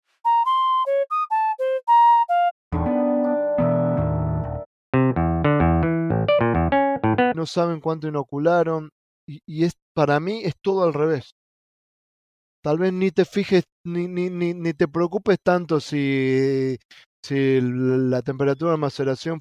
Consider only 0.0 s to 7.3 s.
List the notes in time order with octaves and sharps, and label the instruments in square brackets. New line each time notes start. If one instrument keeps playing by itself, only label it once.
[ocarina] A#5
C6
C#5
D#6
A5
C5
A#5
F5
[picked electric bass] D#1 E2 [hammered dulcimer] D3 D#3 G3
[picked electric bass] B3 [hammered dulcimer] D5
[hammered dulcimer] D4
[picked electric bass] B2 E3 B3 [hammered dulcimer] A#4 E5
[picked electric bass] D#2 A2 D#3
D#1
[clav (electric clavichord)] C3
E2
D3
E2
E3
A1
D5
A#2
E2
C#4
A2
B3